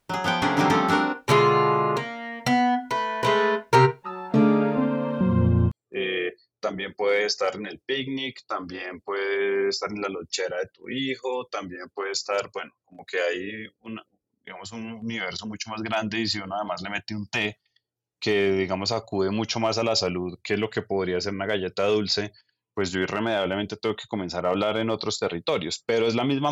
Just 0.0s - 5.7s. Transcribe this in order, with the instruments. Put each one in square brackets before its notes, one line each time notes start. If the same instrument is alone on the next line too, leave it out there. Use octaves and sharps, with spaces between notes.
[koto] F#3 G#4
F3 B3 F#5 G5
C3 A3 A#3 C#4 D4 G#4
D3 D#3 F#3 G3 A#3 C4
F3 G3 A3 C4 C#4 A4
C4 D4 F#4 A#4 F#5
[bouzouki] B2 D3 G#3 F4
A#3
B3
A3 B4
G#3 A3 B4
C3 G4 A#4
[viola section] F#3 A5 [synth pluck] A#5 D#6 E6
[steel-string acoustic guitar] D3 D5 [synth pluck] A3 [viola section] D#4 G#4 F5
[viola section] A#3 C5 [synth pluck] C4
[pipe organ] F2 A#2 [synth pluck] F#3